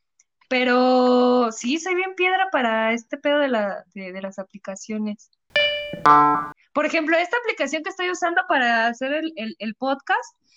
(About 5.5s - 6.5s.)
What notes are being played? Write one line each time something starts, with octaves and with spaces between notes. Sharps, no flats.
D5
D3